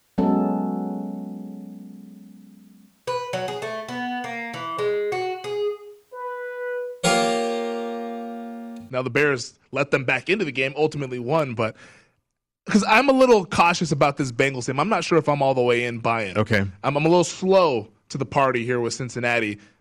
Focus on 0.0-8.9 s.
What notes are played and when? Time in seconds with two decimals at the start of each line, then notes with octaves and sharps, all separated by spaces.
0.18 F#3 G#3 B3 C#4 A4
3.07 B4
3.33 F#3
3.48 G#4
3.62 A3
3.89 B3
4.24 A#3
4.54 E3
4.78 G#3
5.12 F#4
5.44 G#4
6.14 B4
7.04 A#3 F4 G4 A#4 C#5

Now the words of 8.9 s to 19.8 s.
Now the Bears let them back into the game, ultimately won, but because I'm a little cautious about this Bengals team, I'm not sure if I'm all the way in buying. Okay. I'm, I'm a little slow to the party here with Cincinnati,